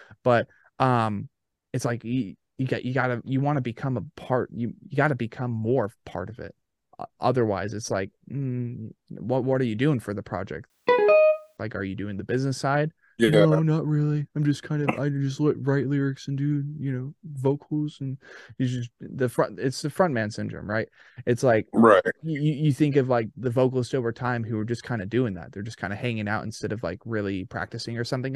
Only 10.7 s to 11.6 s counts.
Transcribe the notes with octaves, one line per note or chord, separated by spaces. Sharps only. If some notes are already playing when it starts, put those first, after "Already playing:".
B4
G#4
D#5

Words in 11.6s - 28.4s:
Like are you doing the business side? Yeah, no not really. I'm just kind of i just write lyrics and do you know vocals and it's just the front it's the front man syndrome right? It's like right. you, you think of like the vocalists over time who are just kind of doing that. They're just kind of hanging out instead of like really practicing or something.